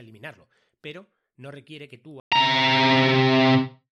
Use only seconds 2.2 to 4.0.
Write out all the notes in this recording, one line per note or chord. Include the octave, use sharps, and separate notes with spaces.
C3 A#5